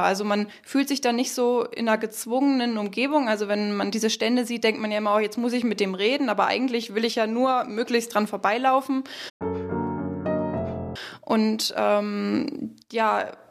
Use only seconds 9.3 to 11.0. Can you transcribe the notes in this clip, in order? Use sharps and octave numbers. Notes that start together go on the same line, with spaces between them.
F#2 A4
D3 F#3 A#3
F#2
D3 F#3 A#3 D#5
F1 E5